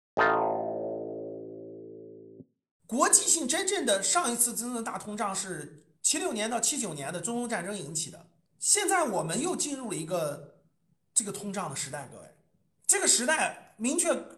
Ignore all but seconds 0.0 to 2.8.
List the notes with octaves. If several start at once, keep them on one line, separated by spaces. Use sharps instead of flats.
A1 A2 D#4 F4